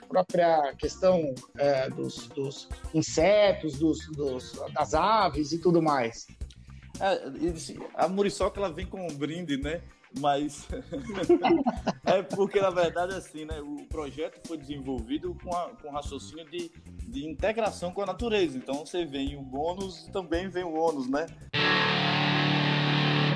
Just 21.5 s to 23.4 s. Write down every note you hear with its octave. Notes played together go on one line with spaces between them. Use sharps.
D3 F#3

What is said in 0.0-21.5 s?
A própria questão é, dos, dos, insetos, dos, dos, das aves e tudo mais. É, a muriçoca ela vem com um brinde, né? Mas é porque, na verdade, assim, né? O projeto foi desenvolvido com, a, com raciocínio de, de integração com a natureza. Então, você vem o bônus também vem o ônus, né?